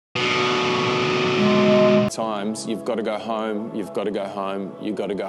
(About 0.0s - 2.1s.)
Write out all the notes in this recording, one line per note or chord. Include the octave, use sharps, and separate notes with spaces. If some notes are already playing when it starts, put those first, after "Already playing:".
B2 D3
G#3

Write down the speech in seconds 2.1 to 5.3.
times, You've got to go home, you've got to go home, you've got to go